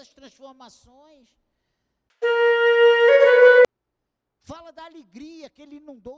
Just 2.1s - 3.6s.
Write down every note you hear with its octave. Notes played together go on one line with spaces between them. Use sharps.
A#4
C#5
C#5
B4
B4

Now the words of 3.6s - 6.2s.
Fala da alegria que ele inundou